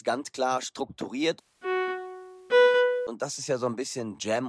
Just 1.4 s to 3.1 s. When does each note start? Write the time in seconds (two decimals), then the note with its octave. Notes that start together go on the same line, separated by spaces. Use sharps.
1.64 F#4
2.50 B4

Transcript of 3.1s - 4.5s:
und das ist ja so ein bisschen Jam-